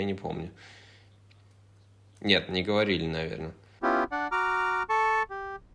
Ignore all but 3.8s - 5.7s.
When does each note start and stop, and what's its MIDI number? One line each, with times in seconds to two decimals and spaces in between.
3.83 4.04 59
3.83 4.04 61
3.83 4.04 64
3.83 4.04 65
3.83 4.04 67
4.12 4.28 62
4.12 4.28 74
4.12 4.28 78
4.32 4.83 66
4.32 4.83 82
4.32 4.83 86
4.32 4.83 89
4.89 5.23 69
4.89 5.23 81
4.89 5.23 85
5.30 5.56 67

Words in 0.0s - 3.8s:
Я не помню. Нет, не говорили, наверное.